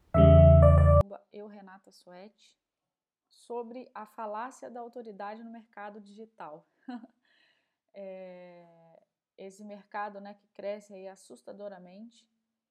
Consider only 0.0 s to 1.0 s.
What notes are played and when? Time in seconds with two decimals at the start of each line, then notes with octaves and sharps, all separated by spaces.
0.14 E2 C#3 G3 E5
0.63 D5
0.78 D5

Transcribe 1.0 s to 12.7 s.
@eurenatasuete, sobre a falácia da autoridade no mercado digital. é, esse mercado né, que cresce assustadoramente.